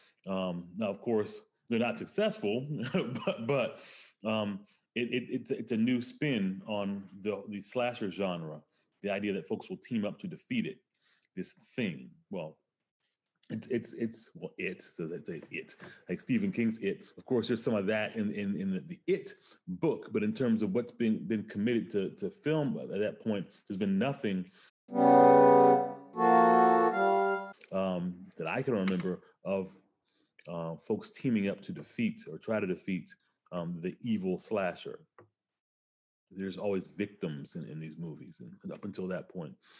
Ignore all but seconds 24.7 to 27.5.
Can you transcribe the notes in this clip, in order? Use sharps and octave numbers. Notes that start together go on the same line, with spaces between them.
C#3 G3 B3
F3 A#3 F#4 A4
G3 F5